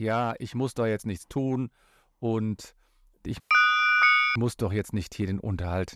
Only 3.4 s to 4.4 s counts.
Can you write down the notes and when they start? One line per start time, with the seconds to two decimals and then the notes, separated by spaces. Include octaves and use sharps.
3.51 D#6 F#6 D7
4.02 D#6 F#6 C#7